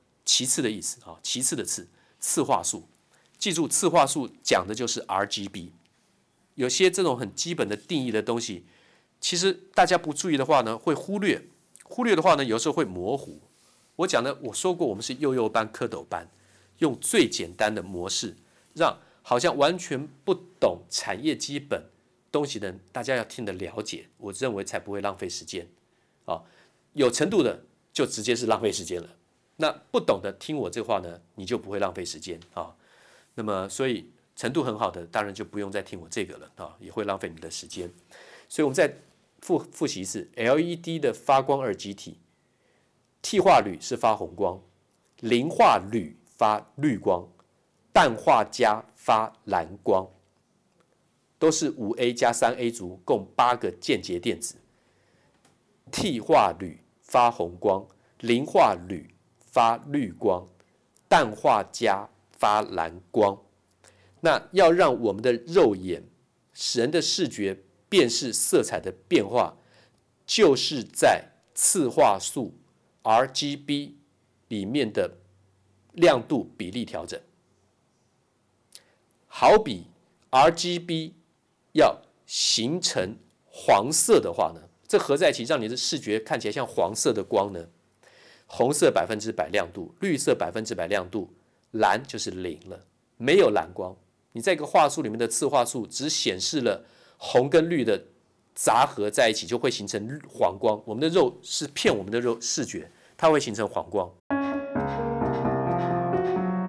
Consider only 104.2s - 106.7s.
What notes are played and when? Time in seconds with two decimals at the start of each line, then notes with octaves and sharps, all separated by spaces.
104.30 C#4
104.52 C#4
104.75 C#2
104.98 A#3
105.21 C2
105.45 C2
105.67 F3
105.90 F3
106.13 F#4
106.36 F#3